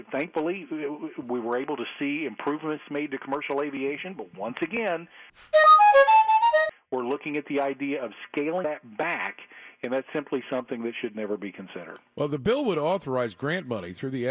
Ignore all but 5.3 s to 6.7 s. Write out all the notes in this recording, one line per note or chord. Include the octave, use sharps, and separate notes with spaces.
D#5
D#6
G#5
C#5
A5
A5
A#5
D#5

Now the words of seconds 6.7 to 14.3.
we're looking at the idea of scaling that back and that's simply something that should never be considered. Well, the bill would authorize grant money through the